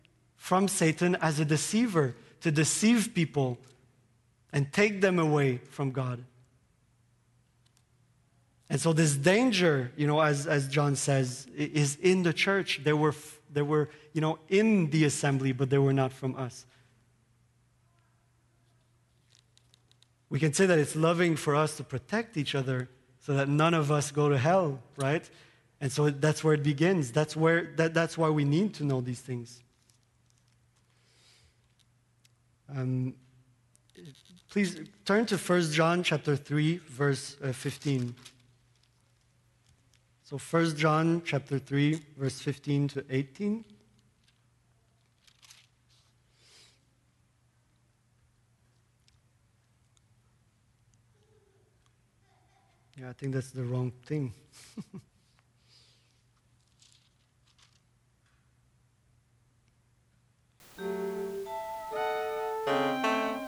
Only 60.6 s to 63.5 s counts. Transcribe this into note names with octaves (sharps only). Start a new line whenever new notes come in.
F#3 A3 G4
E5 A5
A4 D#5 F#5
C#3 C4 D#5 G5 C6
A3 C#4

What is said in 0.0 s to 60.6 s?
from Satan as a deceiver to deceive people and take them away from God. And so, this danger, you know, as, as John says, is in the church. They were, they were, you know, in the assembly, but they were not from us. We can say that it's loving for us to protect each other so that none of us go to hell, right? And so that's where it begins. That's, where, that, that's why we need to know these things. Um, please turn to 1 John chapter 3, verse uh, 15. So 1 John chapter 3, verse 15 to 18. Yeah, I think that's the wrong thing.